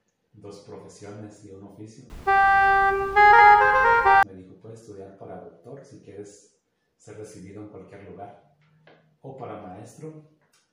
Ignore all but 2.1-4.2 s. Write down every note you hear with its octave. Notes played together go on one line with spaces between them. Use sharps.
G4
G#4
A#4
G#4
C5
C5
A#4
G4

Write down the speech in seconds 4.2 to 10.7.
Me dijo, puedes estudiar para doctor si quieres ser recibido en cualquier lugar. O para maestro,